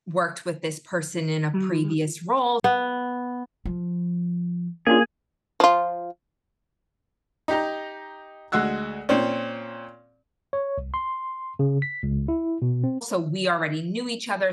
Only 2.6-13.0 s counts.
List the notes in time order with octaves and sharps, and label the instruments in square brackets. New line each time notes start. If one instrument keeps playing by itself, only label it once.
[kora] B3
[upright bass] F3
[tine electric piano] A#3 [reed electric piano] C#4 D4 F4 [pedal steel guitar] G#4
[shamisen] F3 F4
[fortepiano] D#4 G4 A#5
D2 G#3 F#4 E6 F#6
A#2 C4 C#4
[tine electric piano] C#5
C2
C6
C#3
B6
C#2
E4
B2
C4